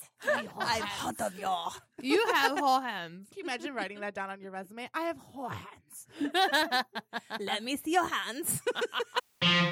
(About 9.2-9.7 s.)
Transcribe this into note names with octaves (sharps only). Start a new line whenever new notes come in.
F3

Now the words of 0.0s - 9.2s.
I'm hot of y'all. You have whole hands. Can you imagine writing that down on your resume? I have whore hands. Let me see your hands.